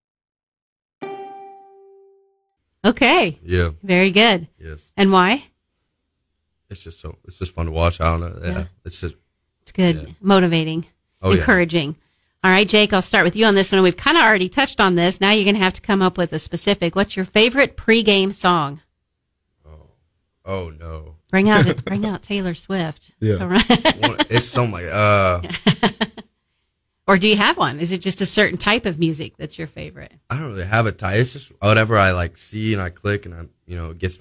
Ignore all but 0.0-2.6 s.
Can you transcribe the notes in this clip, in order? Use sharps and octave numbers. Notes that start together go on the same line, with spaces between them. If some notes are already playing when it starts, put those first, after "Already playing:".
G4